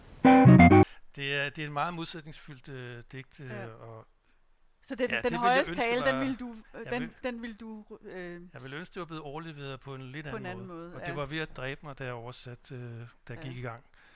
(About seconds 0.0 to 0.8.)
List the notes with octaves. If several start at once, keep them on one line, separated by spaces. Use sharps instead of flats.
C4 B4 D5 G5
C3 F#3 D#4
F2 B3 F5
G2 D#4 F#4 G5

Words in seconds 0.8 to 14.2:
Det er, det er en meget modsætningsfyldt øh, digt, øh, ja. og så den, ja, den højeste tale, var, den vil du, øh, den, vil, den vil du øh, Jeg vil ønske, det var blevet overleveret på en lidt på anden, en anden måde. måde. Og ja. det var ved at dræbe mig, da jeg oversat, øh, der ja. gik i gang.